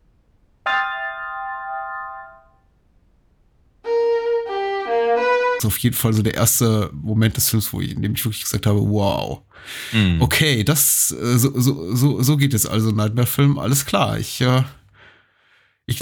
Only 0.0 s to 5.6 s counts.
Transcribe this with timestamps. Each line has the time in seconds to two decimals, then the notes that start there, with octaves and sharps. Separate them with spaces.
0.66 E5 G5 C6 D#6 F6 A6
3.85 A#4
4.48 G4
4.89 A#3
5.19 B4